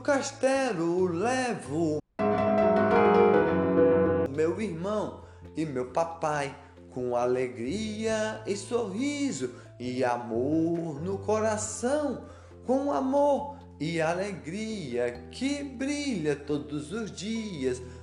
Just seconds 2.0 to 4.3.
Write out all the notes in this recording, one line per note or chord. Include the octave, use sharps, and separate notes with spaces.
G#2 E5
G#2 E5
G#2
E5
F#3
G#2 F#4
G#2 G#4 A#4
F#3
A#4
F#3
E3 B4
F#2
F#2
E3
F#2
E3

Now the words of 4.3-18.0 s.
meu irmão e meu papai com alegria e sorriso e amor no coração, com amor e alegria que brilha todos os dias.